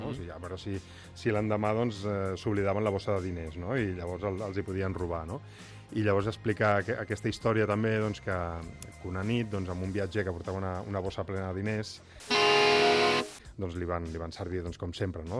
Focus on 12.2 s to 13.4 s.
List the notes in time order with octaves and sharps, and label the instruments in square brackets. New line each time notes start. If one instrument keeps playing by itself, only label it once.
[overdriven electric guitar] B3 F4 [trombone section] D#4 F#4 G#4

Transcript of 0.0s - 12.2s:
O sigui, a veure si, si l'endemà doncs, eh, s'oblidaven la bossa de diners no? i llavors el, els hi podien robar. No? I llavors explica que, aquesta història també doncs, que, que una nit, doncs, amb un viatger que portava una, una bossa plena de diners,